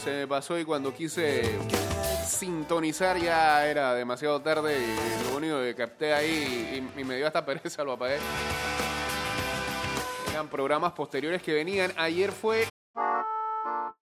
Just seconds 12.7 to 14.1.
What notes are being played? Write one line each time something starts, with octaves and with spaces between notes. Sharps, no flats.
A#3 D4 F#4 G#4
A4
A#3 D4 F4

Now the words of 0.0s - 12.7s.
se me pasó y cuando quise sintonizar ya era demasiado tarde y lo único que capté ahí y, me dio hasta pereza, lo apagué. Eran programas posteriores que venían. Ayer fue